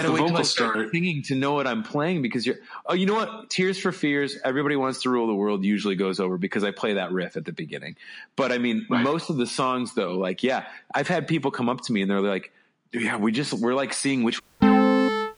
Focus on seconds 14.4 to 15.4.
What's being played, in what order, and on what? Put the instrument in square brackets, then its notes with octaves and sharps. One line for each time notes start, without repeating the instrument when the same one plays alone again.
[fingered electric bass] G#3 [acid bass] C4 [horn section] A4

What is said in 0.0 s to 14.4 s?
gotta wait till I start singing to know what I'm playing because you're. Oh, you know what? Tears for Fears. Everybody wants to rule the world. Usually goes over because I play that riff at the beginning. But I mean, right. most of the songs though, like yeah, I've had people come up to me and they're like, yeah, we just we're like seeing which